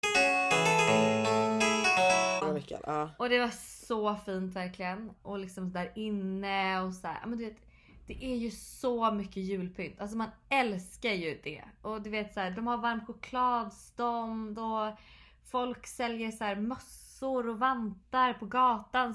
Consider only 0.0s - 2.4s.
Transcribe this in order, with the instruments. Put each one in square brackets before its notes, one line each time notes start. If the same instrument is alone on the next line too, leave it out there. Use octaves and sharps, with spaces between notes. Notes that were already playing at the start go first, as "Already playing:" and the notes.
[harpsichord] G#4
C#4 F#4
E3 G#4
A4
G#4
A2
A3
E4 G#4
F#4
F#3
E4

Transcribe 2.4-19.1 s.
förra veckan. Ja. Och det var så fint verkligen. Och liksom där inne och så här, men du vet, det är ju så mycket julpynt. Alltså man älskar ju det. Och du vet så här, de har varm chokladstånd och folk säljer så här mössor och vantar på gatan.